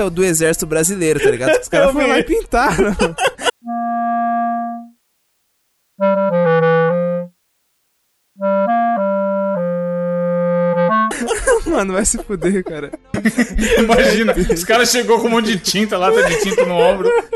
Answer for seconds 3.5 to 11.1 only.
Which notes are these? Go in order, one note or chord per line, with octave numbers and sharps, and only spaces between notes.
A#3
G3
G3
F3
E3
E3
F3
G3
A#3
G3
F3
F3
A3